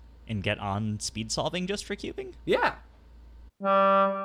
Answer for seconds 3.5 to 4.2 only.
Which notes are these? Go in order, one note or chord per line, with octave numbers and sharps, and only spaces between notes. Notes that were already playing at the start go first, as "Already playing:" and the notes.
G3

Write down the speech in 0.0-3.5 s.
And get on speed solving just for cubing. Yeah.